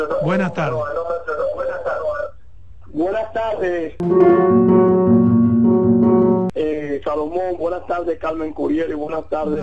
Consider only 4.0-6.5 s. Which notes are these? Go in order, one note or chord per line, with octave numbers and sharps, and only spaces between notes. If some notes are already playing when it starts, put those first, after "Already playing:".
Already playing: F3
F#3 F#4
F4
F#3 F#4
A#2
F#3
F#3
A#2
A#2
A#2
F#3
A#2
F#3
F#3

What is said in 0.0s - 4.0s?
buenas tardes. buenas tardes.